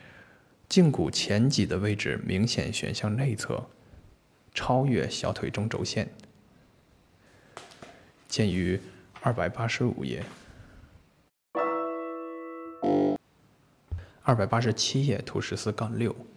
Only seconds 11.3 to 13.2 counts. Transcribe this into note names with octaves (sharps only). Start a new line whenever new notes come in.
E4 B4 D5 E5 C#6 E6
G1 E5 F5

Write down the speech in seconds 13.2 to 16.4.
二百八十七页图十四杠六